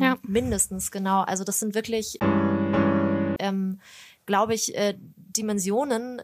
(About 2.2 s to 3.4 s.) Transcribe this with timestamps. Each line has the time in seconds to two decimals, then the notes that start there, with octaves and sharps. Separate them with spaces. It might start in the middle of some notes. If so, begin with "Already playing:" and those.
2.21 G2 E3 G#3 C#4
2.73 G2 E3 G#3 C#4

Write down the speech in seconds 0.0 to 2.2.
ja. Mindestens, genau. Also das sind wirklich,